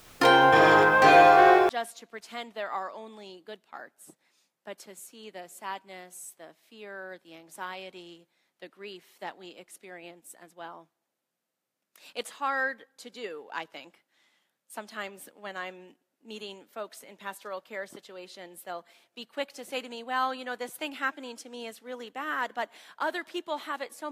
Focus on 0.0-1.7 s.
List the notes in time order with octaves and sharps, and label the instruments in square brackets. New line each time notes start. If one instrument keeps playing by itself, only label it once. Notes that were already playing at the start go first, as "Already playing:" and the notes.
[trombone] C#3 [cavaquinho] F4 A#4 G5 [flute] C5
[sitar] G#2 G#3 [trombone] D#3
[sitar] G#2 F#3 F4 [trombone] D#3 [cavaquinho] G4
[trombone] F#4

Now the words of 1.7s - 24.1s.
just to pretend there are only good parts, but to see the sadness, the fear, the anxiety, the grief that we experience as well. It's hard to do, I think. Sometimes when I'm meeting folks in pastoral care situations, they'll be quick to say to me, Well, you know, this thing happening to me is really bad, but other people have it so